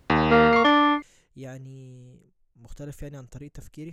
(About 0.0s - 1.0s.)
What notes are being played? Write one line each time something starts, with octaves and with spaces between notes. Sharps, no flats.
D#2
A#3
C#6 C7
D4 D5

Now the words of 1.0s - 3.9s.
يعني مختلف يعني عن طريقة تفكيري.